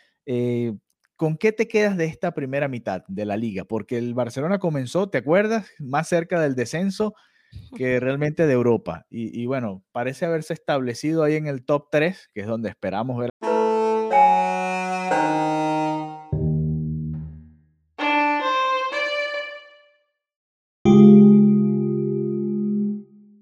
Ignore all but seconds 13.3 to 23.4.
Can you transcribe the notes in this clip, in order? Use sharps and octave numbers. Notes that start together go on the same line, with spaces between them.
A3 E4 B4
F#3 C#5 G#5
D#3 D4 C5
D#2
D4
C5
D5
C#3 G#3 F4 G4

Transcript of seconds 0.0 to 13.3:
Eh, ¿Con qué te quedas de esta primera mitad de la liga? Porque el Barcelona comenzó, ¿te acuerdas? Más cerca del descenso que realmente de Europa. Y, bueno, parece haberse establecido ahí en el top 3, que es donde esperamos ver